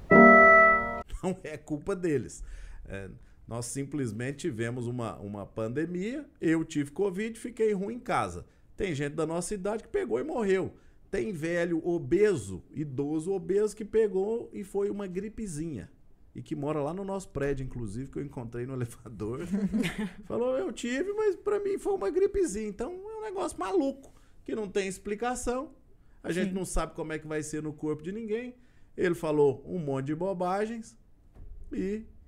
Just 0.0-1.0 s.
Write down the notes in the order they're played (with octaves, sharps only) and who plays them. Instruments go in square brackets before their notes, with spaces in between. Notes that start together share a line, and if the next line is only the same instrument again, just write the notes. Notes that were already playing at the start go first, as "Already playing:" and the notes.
[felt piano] G3 A#3 [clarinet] E5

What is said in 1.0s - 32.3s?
Não é culpa deles. É, Nós simplesmente tivemos uma, uma pandemia, eu tive Covid, fiquei ruim em casa. Tem gente da nossa idade que pegou e morreu. Tem velho obeso, idoso obeso que pegou e foi uma gripezinha. E que mora lá no nosso prédio, inclusive, que eu encontrei no elevador. Falou, eu tive, mas pra mim foi uma gripezinha. Então é um negócio maluco, que não tem explicação. A gente Sim. não sabe como é que vai ser no corpo de ninguém. Ele falou um monte de bobagens e